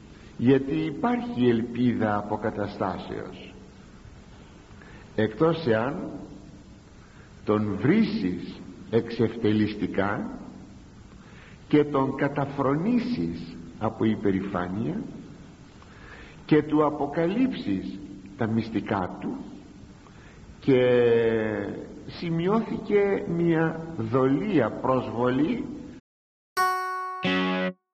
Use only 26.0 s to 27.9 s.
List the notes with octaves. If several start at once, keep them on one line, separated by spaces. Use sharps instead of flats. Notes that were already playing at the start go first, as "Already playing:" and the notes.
F#4
F#3 C#4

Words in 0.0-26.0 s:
γιατί υπάρχει ελπίδα αποκαταστάσεως. Εκτός εάν τον βρίσεις εξευτελιστικά και τον καταφρονήσεις από υπερηφάνεια και του αποκαλύψεις τα μυστικά του και σημειώθηκε μια δολία προσβολή